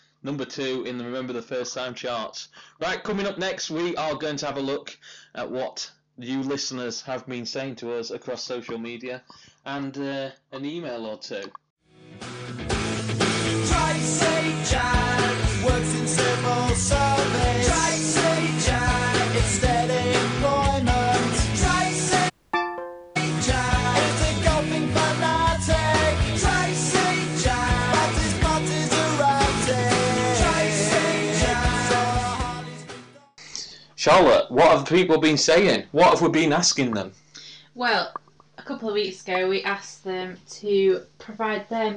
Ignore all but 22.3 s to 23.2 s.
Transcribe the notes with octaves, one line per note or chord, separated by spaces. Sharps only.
F4 A5 D6
C5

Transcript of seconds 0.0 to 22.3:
Number two in the Remember the First Time charts. Right, coming up next, we are going to have a look at what you listeners have been saying to us across social media and uh, an email or two.